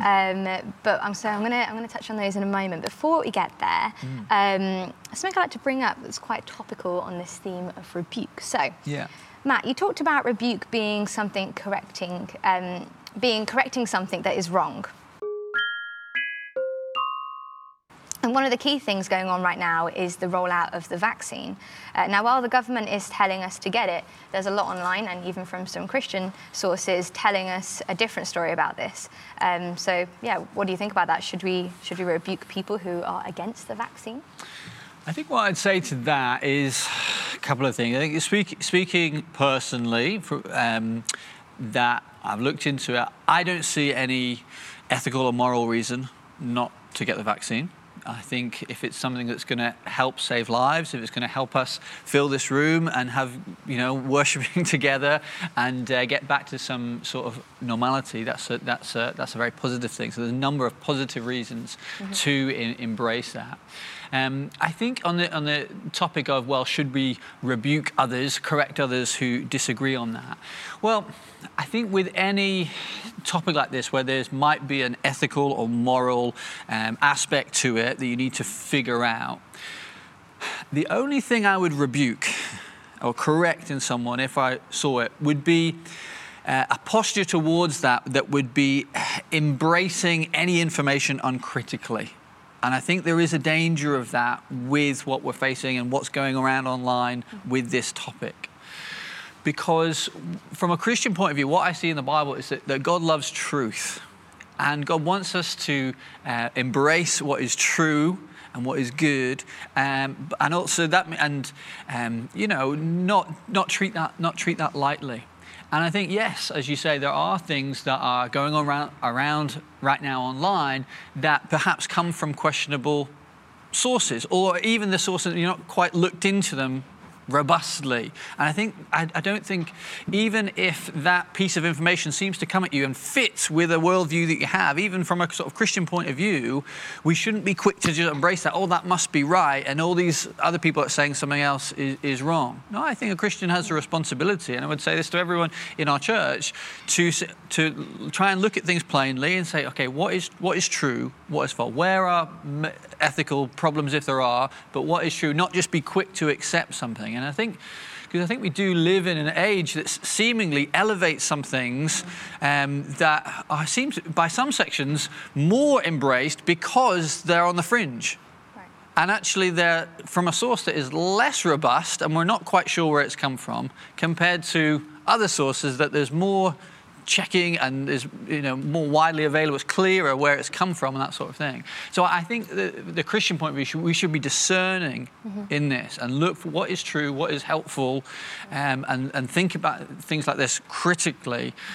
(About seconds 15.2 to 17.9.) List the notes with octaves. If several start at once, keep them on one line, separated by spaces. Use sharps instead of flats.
G#4
F6 G#6 A#6 G7
G#6 B6 C7 D7 D#7 F#7
C5
C6 C#6 D#6 F7